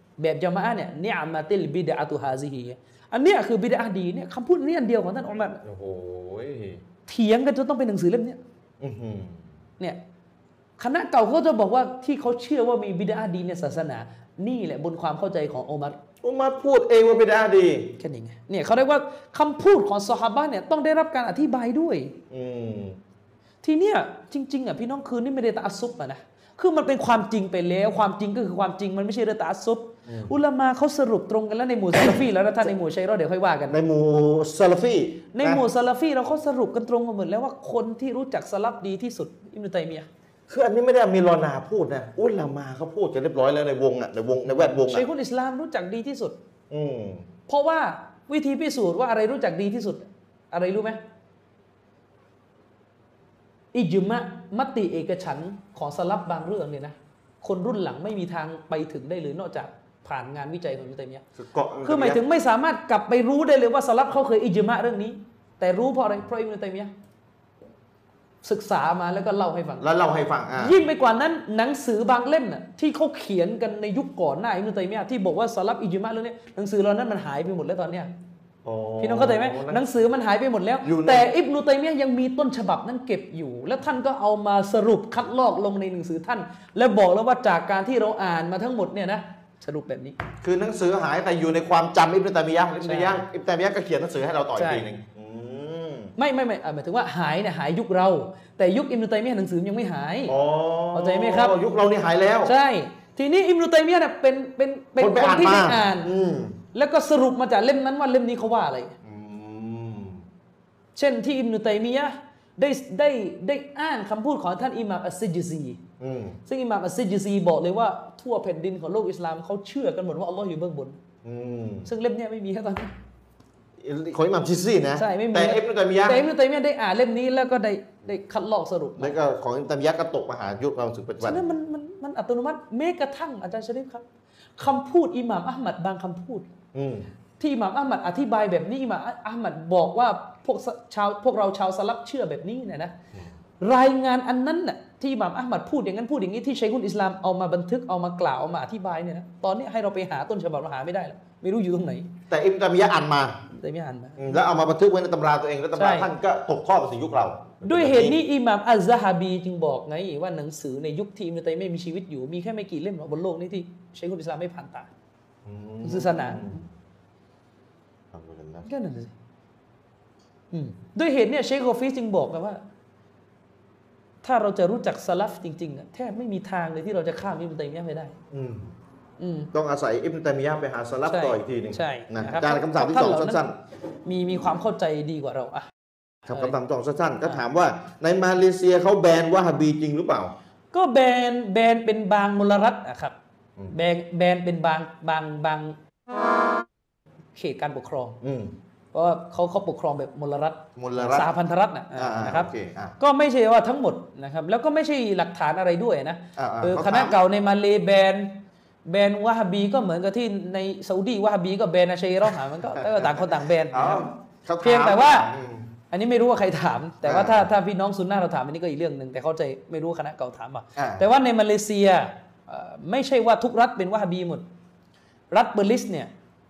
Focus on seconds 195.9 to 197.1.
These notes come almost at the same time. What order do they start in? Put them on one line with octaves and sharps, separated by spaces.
B3 G#3 E4 A#3 F4